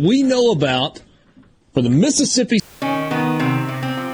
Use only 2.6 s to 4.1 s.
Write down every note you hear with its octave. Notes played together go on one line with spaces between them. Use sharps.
D#3 C#4
D#3 B3
C3 C4
C3
C4
F3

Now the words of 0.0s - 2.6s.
we know about, for the Mississippi